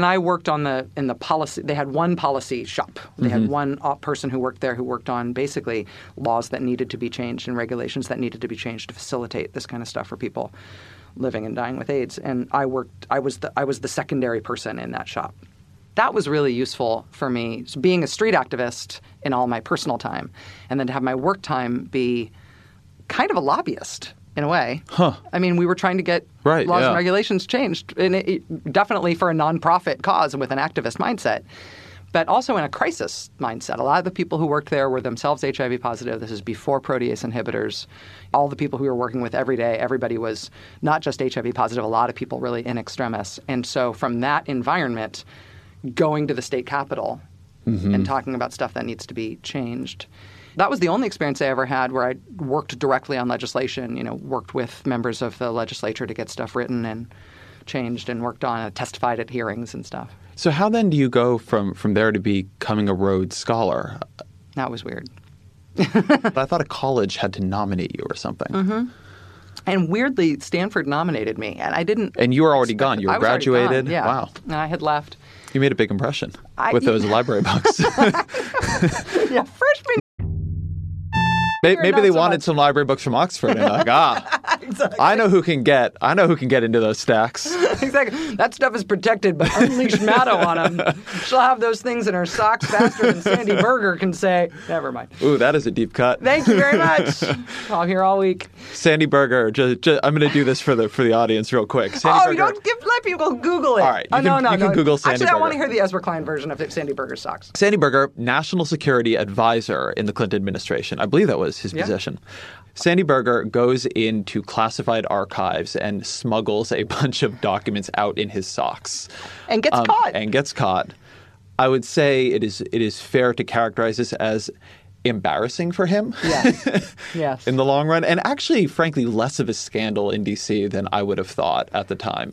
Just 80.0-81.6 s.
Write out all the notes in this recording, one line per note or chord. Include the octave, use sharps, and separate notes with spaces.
F#1 D#2
F1 B2 F3 A5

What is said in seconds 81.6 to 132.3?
May- year. Maybe they so wanted much. some library books from Oxford, and like, ah, I know who can get. I know who can get into those stacks. exactly. That stuff is protected, but unleash Maddow on them. She'll have those things in her socks faster than Sandy Berger can say. Never mind. Ooh, that is a deep cut. Thank you very much. I'm here all week. Sandy Berger. Just, I'm going to do this for the for the audience real quick. Sandy oh, Berger. you don't give let people Google it. All right, you oh, no, can- no, you can no. Google Sandy Actually, I want to hear the Ezra Klein version of Sandy Berger socks. Sandy Berger, National Security Advisor in the Clinton administration. I believe that was his Yeah. position. Sandy Berger goes into classified archives and smuggles a bunch of documents out in his socks. And gets Um, caught. And gets caught. I would say it is it is fair to characterize this as embarrassing for him. Yes. Yes. in the long run, and actually, frankly, less of a scandal in DC than I would have thought at the time.